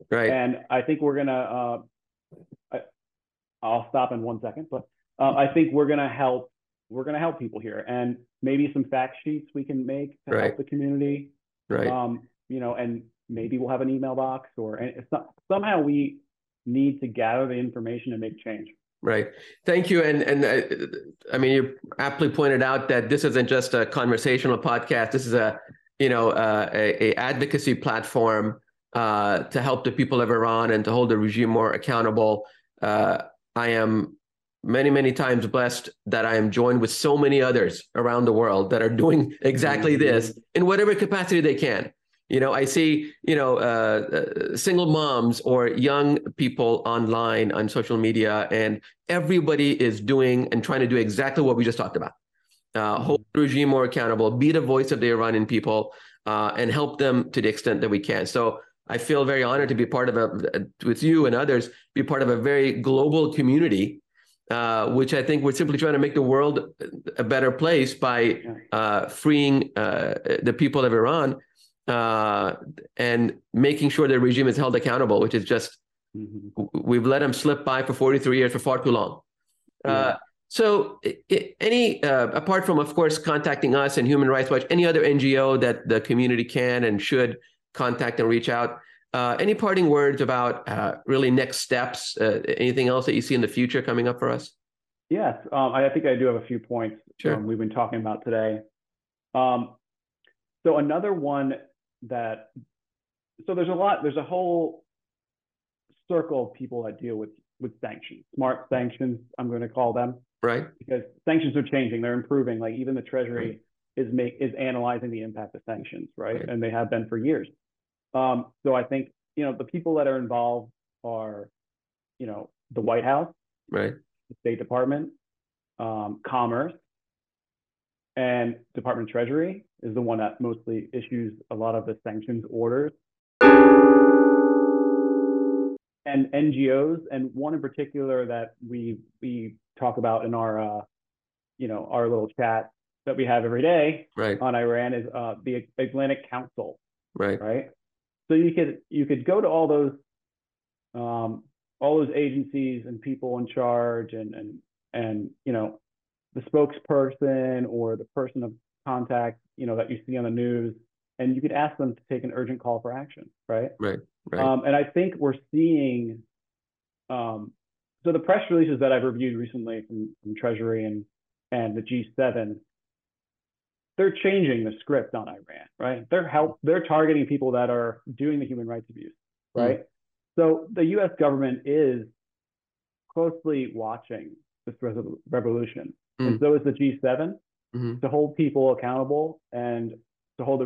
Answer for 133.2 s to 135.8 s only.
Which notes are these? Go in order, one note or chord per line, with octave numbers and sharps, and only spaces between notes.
C#4 D4 G4 G#4 B4